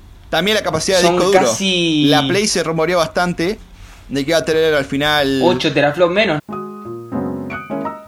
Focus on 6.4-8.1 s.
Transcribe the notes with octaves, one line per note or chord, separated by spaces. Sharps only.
G#3 F#4 D#6
A#2
F#2 C#3 G#3 B3 C4
D#6 F#6 C#7 D7
G#3 A#3 C#4 E4
D#5 A#5 E6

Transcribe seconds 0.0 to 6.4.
También la capacidad de disco duro. La Play se rumoreó bastante de que iba a tener al final. 8 teraflop menos,